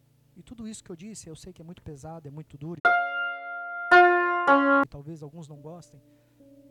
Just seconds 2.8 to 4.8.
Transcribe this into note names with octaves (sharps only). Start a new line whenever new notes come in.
F5
F4
C#4